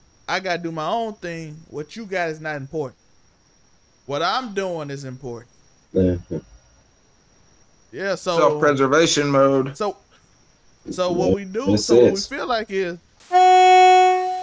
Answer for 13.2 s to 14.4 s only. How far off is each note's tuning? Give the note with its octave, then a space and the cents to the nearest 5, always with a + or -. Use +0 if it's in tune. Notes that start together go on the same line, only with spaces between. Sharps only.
F#4 -5